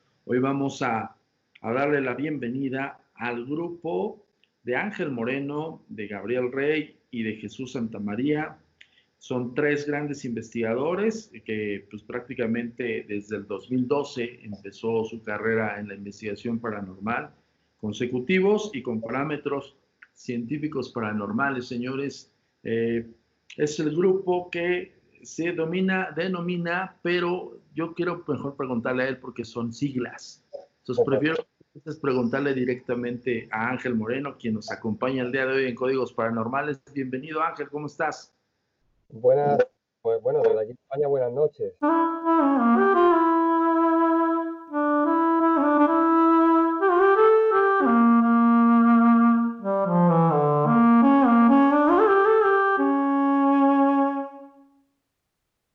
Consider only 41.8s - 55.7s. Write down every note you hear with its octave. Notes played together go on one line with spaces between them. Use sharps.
D4
E4
E4
C#4
A#3
G4
F4
E4
D4
E4
E4
C#4
D4
D4
E4
G4
F4
G4
A4
G4
C#4
A#3
A#3
G3
F3
E3
D3
A#3
C#4
A#3
C#4
D4
F4
A4
G4
A4
G4
C#4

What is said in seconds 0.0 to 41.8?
hoy vamos a, a darle la bienvenida al grupo de Ángel Moreno, de Gabriel Rey y de Jesús Santamaría. Son tres grandes investigadores que pues, prácticamente desde el 2012 empezó su carrera en la investigación paranormal, consecutivos y con parámetros científicos paranormales, señores. Eh, es el grupo que se domina, denomina, pero yo quiero mejor preguntarle a él porque son siglas. Entonces prefiero es preguntarle directamente a Ángel Moreno, quien nos acompaña el día de hoy en Códigos Paranormales. Bienvenido Ángel, ¿cómo estás? Buenas, pues, bueno, desde aquí España, buenas noches.